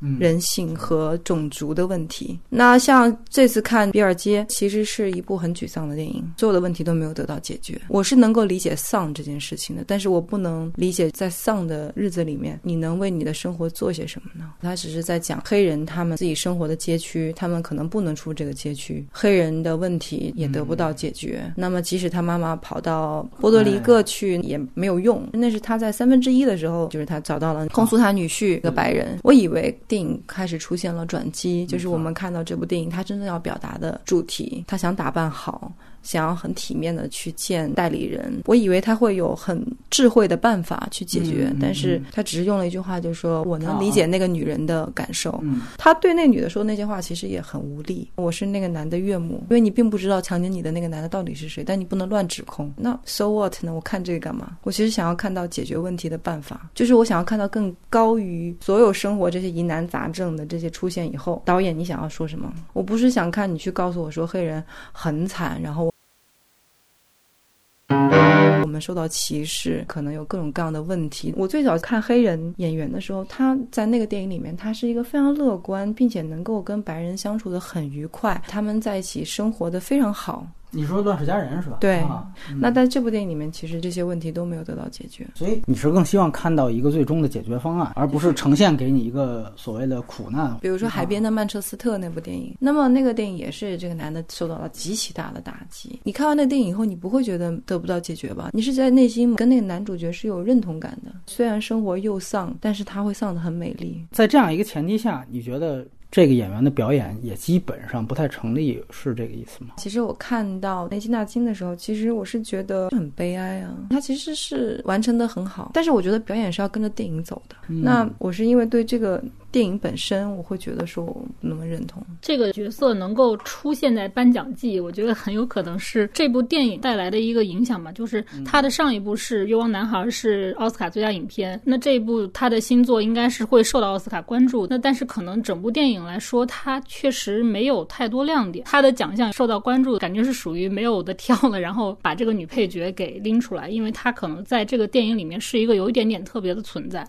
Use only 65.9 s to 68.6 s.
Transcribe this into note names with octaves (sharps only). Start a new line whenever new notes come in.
C#3
G2 D#3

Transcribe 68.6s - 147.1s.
我们受到歧视，可能有各种各样的问题。我最早看黑人演员的时候，他在那个电影里面，他是一个非常乐观，并且能够跟白人相处的很愉快，他们在一起生活的非常好。你说《乱世佳人》是吧？对啊那在这部电影里面，其实这些问题都没有得到解决。所以你是更希望看到一个最终的解决方案，而不是呈现给你一个所谓的苦难。比如说《海边的曼彻斯特》那部电影，那么那个电影也是这个男的受到了极其大的打击。你看完那个电影以后，你不会觉得得不到解决吧？你是在内心跟那个男主角是有认同感的。虽然生活又丧，但是他会丧得很美丽。在这样一个前提下，你觉得这个演员的表演也基本上不太成立，是这个意思吗？其实我看到纳金纳金的时候，其实我是觉得很悲哀啊。他其实是完成的很好，但是我觉得表演是要跟着电影走的。那我是因为对这个电影本身，我会觉得说我不那么认同。这个角色能够出现在颁奖季，我觉得很有可能是这部电影带来的一个影响吧。就是他的上一部是《月光男孩》，是奥斯卡最佳影片，那这一部他的新作应该是会受到奥斯卡关注。那但是可能整部电影来说，他确实没有太多亮点。他的奖项受到关注，感觉是属于没有的挑了，然后把这个女配角给拎出来，因为她可能在这个电影里面是一个有一点点特别的存在。